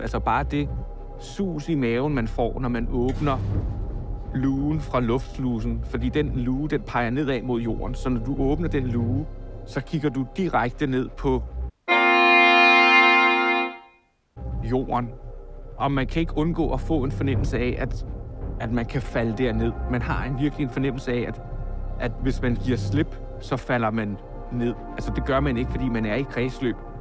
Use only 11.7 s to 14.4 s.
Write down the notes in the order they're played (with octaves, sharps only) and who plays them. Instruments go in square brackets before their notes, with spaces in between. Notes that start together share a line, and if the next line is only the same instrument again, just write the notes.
[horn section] A#3 C4 F4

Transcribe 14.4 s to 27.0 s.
jorden. Og man kan ikke undgå at få en fornemmelse af, at, at man kan falde derned. Man har en virkelig en fornemmelse af, at, at hvis man giver slip, så falder man ned. Altså det gør man ikke, fordi man er i kredsløb